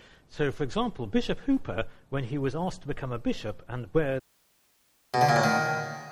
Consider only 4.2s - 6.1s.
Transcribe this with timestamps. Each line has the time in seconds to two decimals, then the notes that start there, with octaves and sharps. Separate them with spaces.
5.14 B2
5.21 D3
5.29 A#2
5.36 A2
5.44 D#3